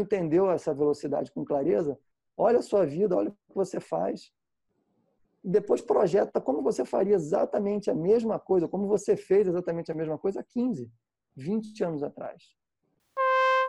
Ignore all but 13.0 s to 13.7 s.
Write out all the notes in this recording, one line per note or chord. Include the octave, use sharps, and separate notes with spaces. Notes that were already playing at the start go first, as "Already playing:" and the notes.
C5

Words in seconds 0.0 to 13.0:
entendeu essa velocidade com clareza, olha a sua vida, olha o que você faz, depois projeta como você faria exatamente a mesma coisa, como você fez exatamente a mesma coisa há 15, 20 anos atrás.